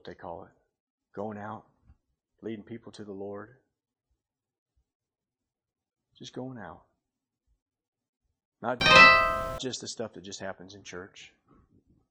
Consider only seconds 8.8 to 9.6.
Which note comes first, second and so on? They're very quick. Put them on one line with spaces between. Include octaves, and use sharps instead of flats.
G5 D#5 C5 E5